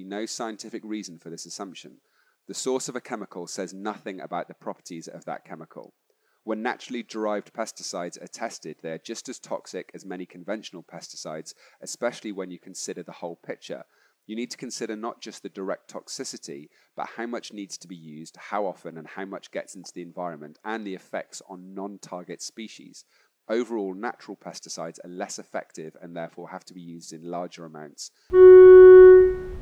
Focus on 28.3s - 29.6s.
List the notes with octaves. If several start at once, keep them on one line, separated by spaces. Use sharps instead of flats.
F#4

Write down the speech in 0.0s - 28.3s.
no scientific reason for this assumption. The source of a chemical says nothing about the properties of that chemical. When naturally derived pesticides are tested, they are just as toxic as many conventional pesticides, especially when you consider the whole picture. You need to consider not just the direct toxicity, but how much needs to be used, how often, and how much gets into the environment, and the effects on non target species. Overall, natural pesticides are less effective and therefore have to be used in larger amounts